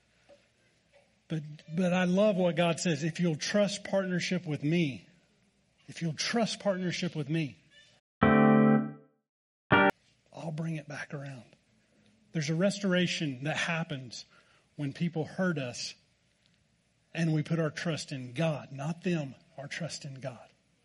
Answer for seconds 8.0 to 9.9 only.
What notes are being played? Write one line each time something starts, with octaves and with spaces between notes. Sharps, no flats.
D3 A3 C4 G4
G3 D4 G4 A#4